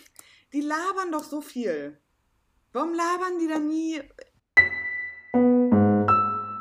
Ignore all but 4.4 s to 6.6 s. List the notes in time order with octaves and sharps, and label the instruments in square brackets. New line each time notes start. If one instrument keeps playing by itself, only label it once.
[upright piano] B6
B3
G#2
E6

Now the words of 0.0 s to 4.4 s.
die labern doch so viel. Warum labern die da nie